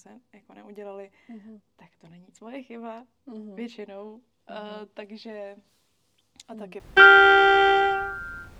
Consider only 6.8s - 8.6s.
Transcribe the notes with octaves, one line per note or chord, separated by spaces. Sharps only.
G4 F6 G6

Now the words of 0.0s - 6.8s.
se jako neudělali, mm-hmm. tak to není moje chyba mm-hmm. většinou. Mm-hmm. Uh, takže a mm. taky